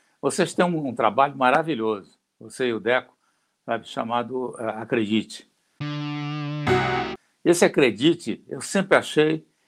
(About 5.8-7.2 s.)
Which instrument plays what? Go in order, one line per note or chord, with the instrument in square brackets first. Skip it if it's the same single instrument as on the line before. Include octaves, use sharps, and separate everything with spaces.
[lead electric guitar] D3
[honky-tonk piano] C2 F#4 [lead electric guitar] A3 G4